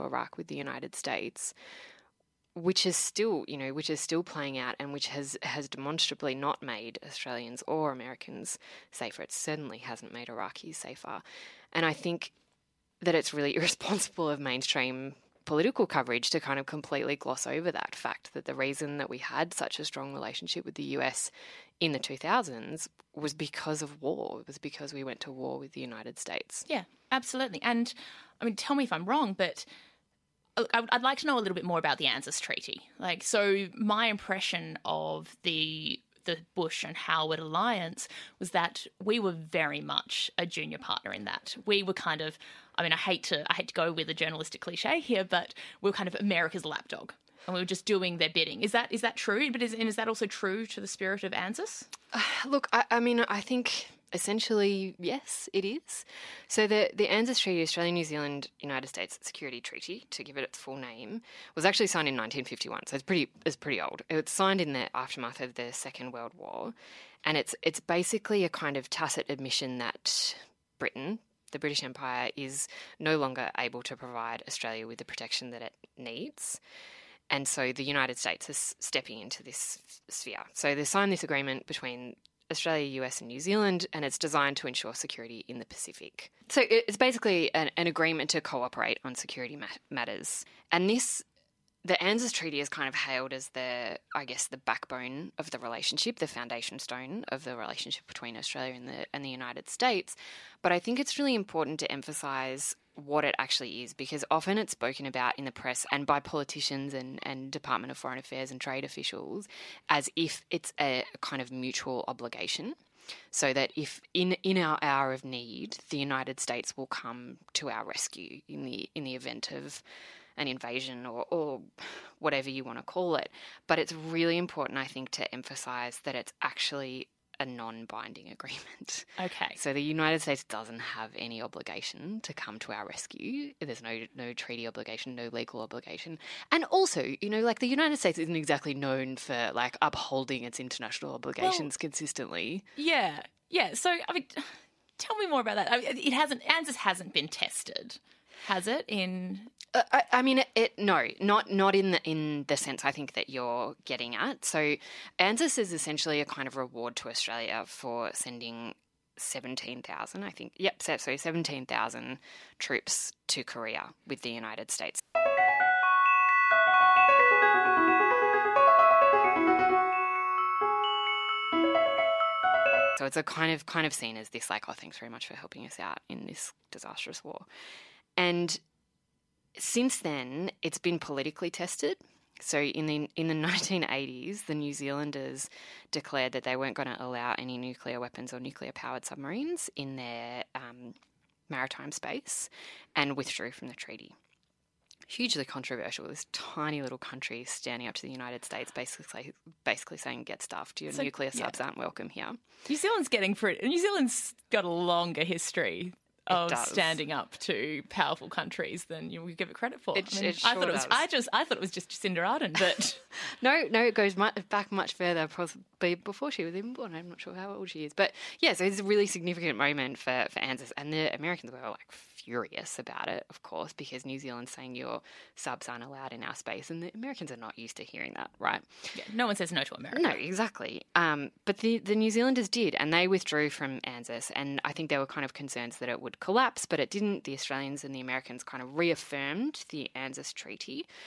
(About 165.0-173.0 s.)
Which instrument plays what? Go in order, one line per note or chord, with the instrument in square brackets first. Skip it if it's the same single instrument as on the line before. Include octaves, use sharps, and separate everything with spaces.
[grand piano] E5 [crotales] E7
[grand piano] C#5
[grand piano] F#5 [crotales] B6
[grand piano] G#5
[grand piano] F#5 [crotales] F#6
[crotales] C#6
E7
B6
[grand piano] E5 [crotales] F#6
[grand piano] F#5
[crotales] C#6
[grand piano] F#5
[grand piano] F#5 [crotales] E7
[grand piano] C#5
[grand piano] B4 [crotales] B6
[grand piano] G#4
[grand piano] G#4 [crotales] G#6
[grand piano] F#4
[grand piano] F#4 [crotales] C#6
[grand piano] E4
[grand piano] F#4 [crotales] E7
[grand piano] G#4
[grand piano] B4 [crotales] B6
[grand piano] G#4
[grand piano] G#4 [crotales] G#6
[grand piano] G#4
[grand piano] C#5 [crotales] C#6
[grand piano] E5
[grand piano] E5 [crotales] E6
[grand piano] E5
[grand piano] C#5 [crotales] E7
[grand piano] G#4
[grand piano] F#4 [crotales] C#7
[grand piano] E4
[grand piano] F#4 [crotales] E6
[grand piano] F#4
[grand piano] F#4 [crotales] E6
[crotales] E7
C#7
E6
[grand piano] G#4 [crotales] E6
[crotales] F#7
C#7
E6
[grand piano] E4 [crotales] E6
[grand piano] C#5
[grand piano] E5 [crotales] F#7
[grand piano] C#5
[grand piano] E5 [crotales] C#7
[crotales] E6
[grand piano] F#5 [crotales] F#6
[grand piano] E5
[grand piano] C#5 [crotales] E7
[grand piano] E5
C#5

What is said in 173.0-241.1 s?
So it's a kind of kind of seen as this like, oh, thanks very much for helping us out in this disastrous war. And since then, it's been politically tested. So in the in the 1980s, the New Zealanders declared that they weren't going to allow any nuclear weapons or nuclear powered submarines in their um, maritime space, and withdrew from the treaty. Hugely controversial. This tiny little country standing up to the United States, basically basically saying, "Get stuffed. Your so, nuclear subs yeah. aren't welcome here." New Zealand's getting for it. New Zealand's got a longer history of standing up to powerful countries than you give it credit for. It, I, mean, it sure I thought it was. I just. I thought it was just Jacinda Ardern, but no, no, it goes much, back much further, possibly before she was even born. I'm not sure how old she is, but yeah, so it's a really significant moment for for ANZUS, and the Americans were like furious about it, of course, because New Zealand's saying your subs aren't allowed in our space, and the Americans are not used to hearing that, right? Yeah, no one says no to America. No, exactly. Um, but the, the New Zealanders did, and they withdrew from ANZUS, and I think there were kind of concerns that it would collapse, but it didn't. The Australians and the Americans kind of reaffirmed the ANZUS Treaty